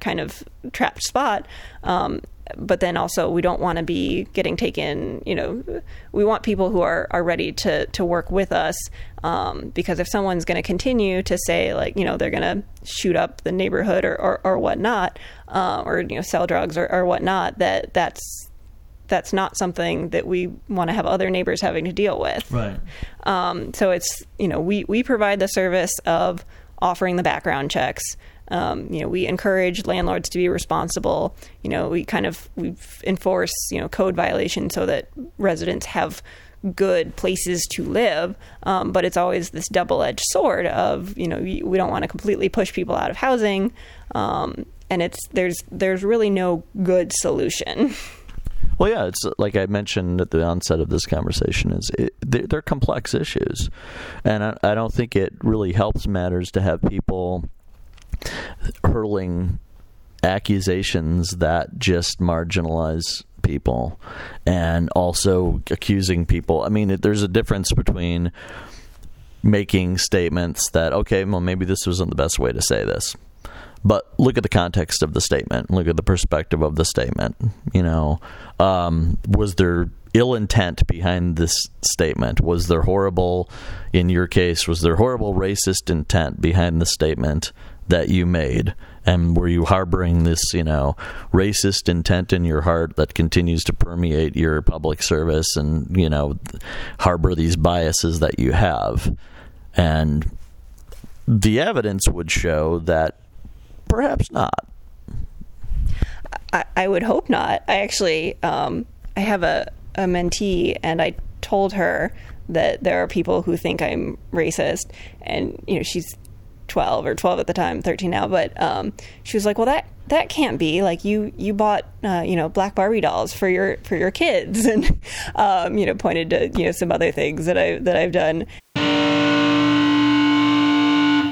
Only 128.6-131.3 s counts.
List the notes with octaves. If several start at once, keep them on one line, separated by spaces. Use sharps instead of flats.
D4 A#4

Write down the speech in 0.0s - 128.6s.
kind of trapped spot. Um, but then also we don't want to be getting taken you know we want people who are, are ready to, to work with us um, because if someone's going to continue to say like you know they're going to shoot up the neighborhood or, or, or whatnot uh, or you know sell drugs or, or whatnot that that's that's not something that we want to have other neighbors having to deal with. Right. Um, so it's you know we we provide the service of offering the background checks um, you know, we encourage landlords to be responsible. You know, we kind of we enforce you know code violations so that residents have good places to live. Um, but it's always this double edged sword of you know we don't want to completely push people out of housing, um, and it's there's there's really no good solution. Well, yeah, it's like I mentioned at the onset of this conversation. Is it, they're, they're, complex issues, and I, I don't think it really helps matters to have people hurling accusations that just marginalize people and also accusing people. I mean, there's a difference between making statements that, okay, well, maybe this wasn't the best way to say this. But look at the context of the statement. Look at the perspective of the statement. You know, um, was there ill intent behind this statement? Was there horrible, in your case, was there horrible racist intent behind the statement? That you made? And were you harboring this you know racist intent in your heart that continues to permeate your public service and you know harbor these biases that you have? And the evidence would show that perhaps not. I, I would hope not. I actually um, i have a, a mentee and i told her that there are people who think i'm racist and you know she's 12 or 12 at the time 13 now but um, she was like well that that can't be like you you bought uh, you know black barbie dolls for your for your kids. And um, you know pointed to you know some other things that i that i've done.